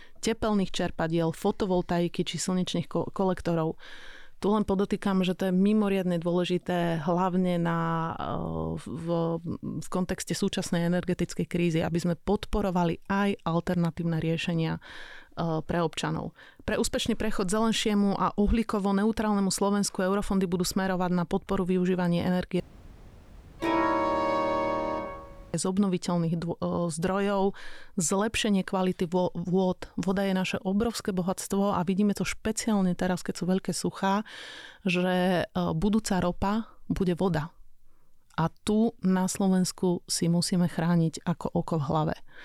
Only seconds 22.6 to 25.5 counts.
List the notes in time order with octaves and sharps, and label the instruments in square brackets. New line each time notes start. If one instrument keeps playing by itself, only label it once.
[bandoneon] A#2 G3 D#4 [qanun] E4 A#4 G#5 [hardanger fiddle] C#5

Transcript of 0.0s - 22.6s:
tepelných čerpadiel, fotovoltaiky či slnečných kolektorov. Tu len podotýkam, že to je mimoriadne dôležité hlavne na, v, v kontexte súčasnej energetickej krízy, aby sme podporovali aj alternatívne riešenia E, pre občanov. Pre úspešný prechod zelenšiemu a uhlíkovo neutrálnemu Slovensku eurofondy budú smerovať na podporu využívania energie